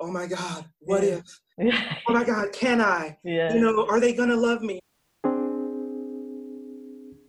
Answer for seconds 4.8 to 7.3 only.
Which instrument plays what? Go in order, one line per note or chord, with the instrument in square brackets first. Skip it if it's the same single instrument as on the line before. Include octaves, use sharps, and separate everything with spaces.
[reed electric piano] C4 D4 G#4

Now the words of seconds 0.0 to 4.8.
oh my God, what Yeah. if? Oh my God, can I? yeah You know, are they going to love me?